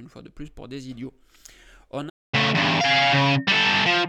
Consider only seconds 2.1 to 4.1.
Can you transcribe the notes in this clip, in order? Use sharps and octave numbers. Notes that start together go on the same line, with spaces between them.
C#3 A3
E2 G2
G#4 F5
C#3
G3 A4
F3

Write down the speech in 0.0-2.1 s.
une fois de plus pour des idiots. On